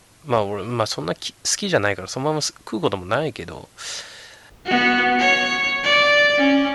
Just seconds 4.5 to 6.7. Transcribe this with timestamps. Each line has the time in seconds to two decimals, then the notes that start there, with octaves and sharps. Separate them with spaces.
4.66 B3 F#4
5.19 C#5
5.84 D5
6.37 C#4